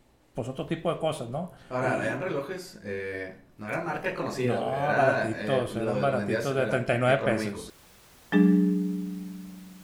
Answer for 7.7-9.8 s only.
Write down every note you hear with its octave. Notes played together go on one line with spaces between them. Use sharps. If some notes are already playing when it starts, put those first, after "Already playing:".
F#3 G#3 D4 G#4